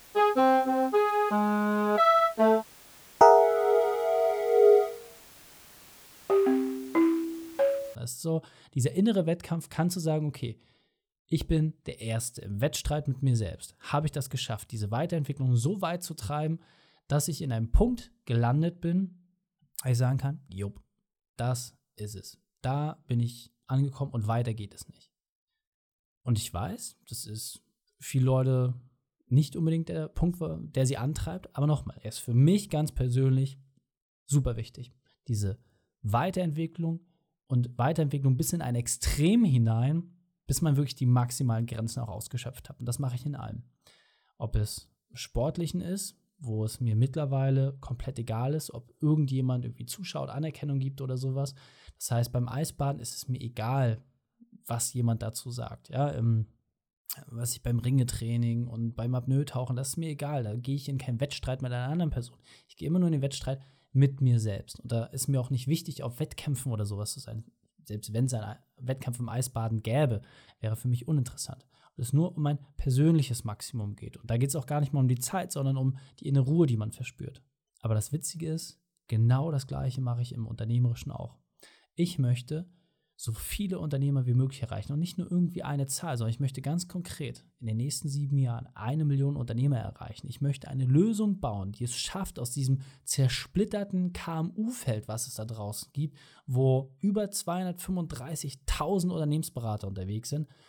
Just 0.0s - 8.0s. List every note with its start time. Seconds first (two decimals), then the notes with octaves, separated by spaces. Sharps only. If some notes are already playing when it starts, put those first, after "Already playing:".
0.16 G#4
0.37 C4
0.65 C4
0.93 G#4
1.30 G#3
1.97 E5
2.38 A3
3.21 G#4 A#4 E5 F#5
6.30 G4
6.46 C4
6.95 E4
7.59 C#5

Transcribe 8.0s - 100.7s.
Das ist so, dieser innere Wettkampf kannst du sagen, okay, ich bin der Erste im Wettstreit mit mir selbst. Habe ich das geschafft, diese Weiterentwicklung so weit zu treiben, dass ich in einem Punkt gelandet bin, wo ich sagen kann, jupp, das ist es. Da bin ich angekommen und weiter geht es nicht. Und ich weiß, das ist viele Leute nicht unbedingt der Punkt, der sie antreibt. Aber nochmal, er ist für mich ganz persönlich super wichtig. Diese Weiterentwicklung und Weiterentwicklung bis in ein Extrem hinein, bis man wirklich die maximalen Grenzen auch ausgeschöpft hat. Und das mache ich in allem. Ob es Sportlichen ist, wo es mir mittlerweile komplett egal ist, ob irgendjemand irgendwie zuschaut, Anerkennung gibt oder sowas. Das heißt, beim Eisbaden ist es mir egal, was jemand dazu sagt. Ja, im was ich beim Ringetraining und beim Apnoe-Tauchen, das ist mir egal. Da gehe ich in keinen Wettstreit mit einer anderen Person. Ich gehe immer nur in den Wettstreit mit mir selbst. Und da ist mir auch nicht wichtig, auf Wettkämpfen oder sowas zu sein. Selbst wenn es einen Wettkampf im Eisbaden gäbe, wäre für mich uninteressant. Und es nur um mein persönliches Maximum geht. Und da geht es auch gar nicht mal um die Zeit, sondern um die innere Ruhe, die man verspürt. Aber das Witzige ist, genau das Gleiche mache ich im Unternehmerischen auch. Ich möchte, so viele Unternehmer wie möglich erreichen und nicht nur irgendwie eine Zahl, sondern ich möchte ganz konkret in den nächsten sieben Jahren eine Million Unternehmer erreichen. Ich möchte eine Lösung bauen, die es schafft, aus diesem zersplitterten KMU-Feld, was es da draußen gibt, wo über 235.000 Unternehmensberater unterwegs sind,